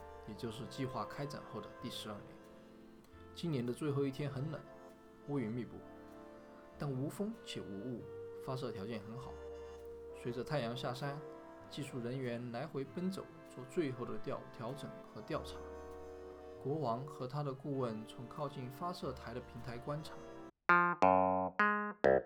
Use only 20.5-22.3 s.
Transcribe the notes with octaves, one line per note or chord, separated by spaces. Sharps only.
F3
F#2
G#3
C2